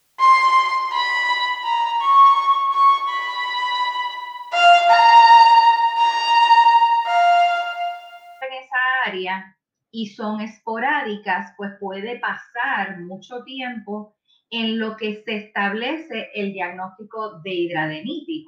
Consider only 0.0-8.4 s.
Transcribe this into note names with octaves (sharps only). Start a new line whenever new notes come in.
C6
B5
A#5
C#6
C#6
B5
F5
A#5
A#5
F5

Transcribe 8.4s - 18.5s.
en esa área y son esporádicas, pues puede pasar mucho tiempo en lo que se establece el diagnóstico de hidradenitis